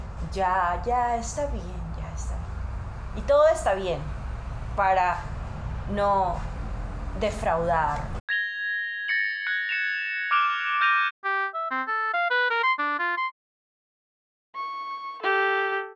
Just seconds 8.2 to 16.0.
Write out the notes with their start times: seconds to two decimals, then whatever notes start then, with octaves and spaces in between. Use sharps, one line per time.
8.29 G#6 A#6 F7 G7
9.08 A6 A#6 C#7 F#7
9.47 F#6 G#6 C#7
9.69 C#7 E7 F7
10.31 D6 F6 F#6 D7 E7 F7
10.81 F6 G6 A#6 D#7 F7
11.24 G4
11.54 E5
11.71 C4
11.87 A4
12.13 F5
12.30 B4
12.50 A#4
12.63 C6
12.79 D4
12.99 F4
13.17 C6
14.55 C#6
15.22 G4 A4